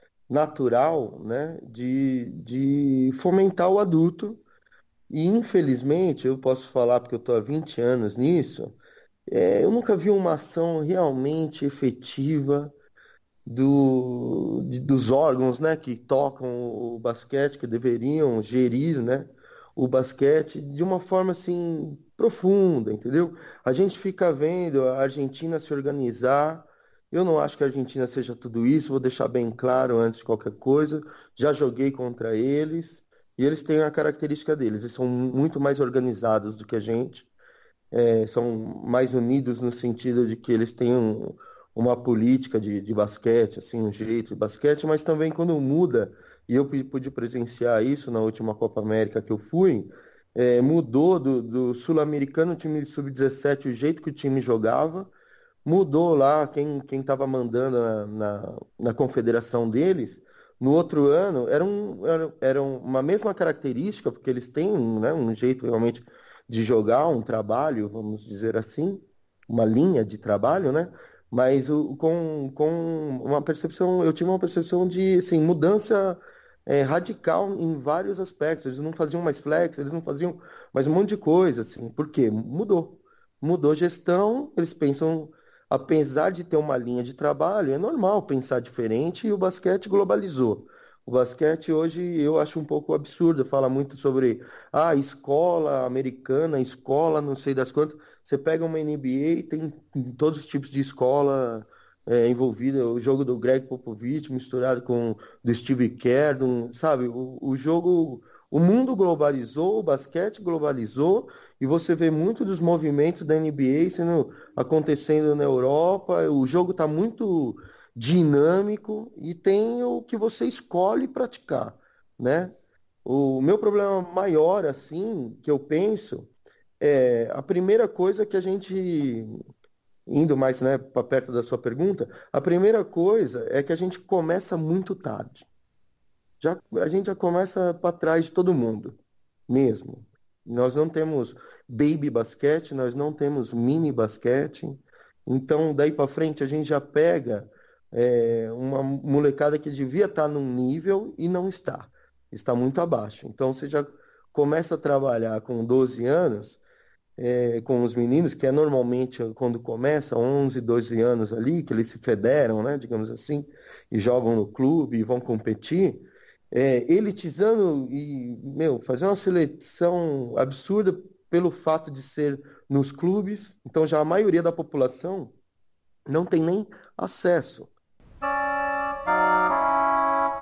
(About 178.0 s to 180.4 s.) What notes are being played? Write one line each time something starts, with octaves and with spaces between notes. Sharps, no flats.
C#4 D5 E6
F#3 D#4 D5 F5
C#4 E4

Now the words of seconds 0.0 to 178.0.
natural né, de, de fomentar o adulto. E infelizmente, eu posso falar porque eu estou há 20 anos nisso, é, eu nunca vi uma ação realmente efetiva do, de, dos órgãos né, que tocam o basquete, que deveriam gerir né, o basquete de uma forma assim profunda, entendeu? A gente fica vendo a Argentina se organizar eu não acho que a Argentina seja tudo isso, vou deixar bem claro antes de qualquer coisa. Já joguei contra eles e eles têm a característica deles, eles são muito mais organizados do que a gente, é, são mais unidos no sentido de que eles têm um, uma política de, de basquete, assim, um jeito de basquete, mas também quando muda, e eu pude presenciar isso na última Copa América que eu fui, é, mudou do, do sul-americano, time sub-17, o jeito que o time jogava mudou lá quem estava mandando na, na, na, confederação deles. No outro ano era, um, era, era uma mesma característica, porque eles têm né, um jeito realmente de jogar, um trabalho, vamos dizer assim, uma linha de trabalho, né? Mas o, com, com uma percepção, eu tive uma percepção de assim, mudança é, radical em vários aspectos. Eles não faziam mais flex, eles não faziam mais um monte de coisa, assim. Por quê? Mudou. Mudou gestão, eles pensam apesar de ter uma linha de trabalho, é normal pensar diferente e o basquete globalizou. O basquete hoje eu acho um pouco absurdo, fala muito sobre a ah, escola americana, escola não sei das quantas. Você pega uma NBA, tem todos os tipos de escola é, envolvida, o jogo do Greg Popovich misturado com do Steve Kerr, sabe? O, o jogo o mundo globalizou, o basquete globalizou, e você vê muito dos movimentos da NBA sendo, acontecendo na Europa. O jogo está muito dinâmico e tem o que você escolhe praticar, né? O meu problema maior, assim, que eu penso, é a primeira coisa que a gente, indo mais né, para perto da sua pergunta, a primeira coisa é que a gente começa muito tarde já, a gente já começa para trás de todo mundo, mesmo. Nós não temos baby basquete, nós não temos mini basquete. Então, daí para frente, a gente já pega é, uma molecada que devia estar num nível e não está. Está muito abaixo. Então, você já começa a trabalhar com 12 anos é, com os meninos, que é normalmente quando começa, 11, 12 anos ali, que eles se federam, né, digamos assim, e jogam no clube e vão competir, é, elitizando e, meu, fazer uma seleção absurda pelo fato de ser nos clubes, então já a maioria da população não tem nem acesso.